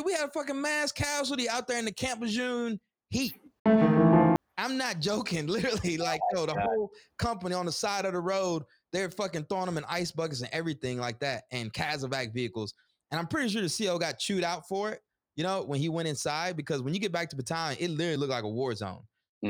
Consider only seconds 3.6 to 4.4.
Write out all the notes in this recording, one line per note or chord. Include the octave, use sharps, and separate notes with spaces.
A3
D#3
E3
F3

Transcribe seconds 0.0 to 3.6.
we have fucking mass casualty out there in the Camp Lejeune heat.